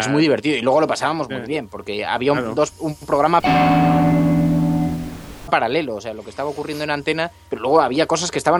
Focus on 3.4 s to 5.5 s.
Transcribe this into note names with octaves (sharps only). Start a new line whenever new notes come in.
E2 C#4 D4 F#4 F#5